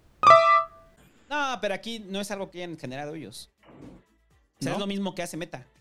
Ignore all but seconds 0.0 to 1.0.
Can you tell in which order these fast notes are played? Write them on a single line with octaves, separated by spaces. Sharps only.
D#6 D6 E5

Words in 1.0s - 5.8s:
No, pero aquí no es algo que hayan generado ellos. O sea, ¿No? es lo mismo que hace Meta.